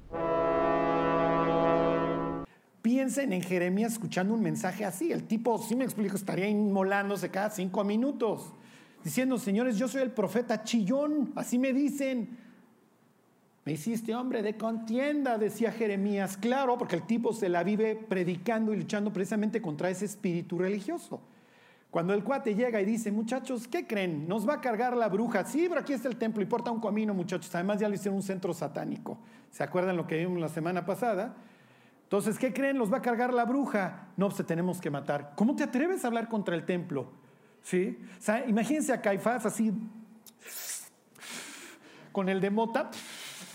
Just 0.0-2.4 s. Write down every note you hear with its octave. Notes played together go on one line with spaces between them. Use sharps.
C#2 E3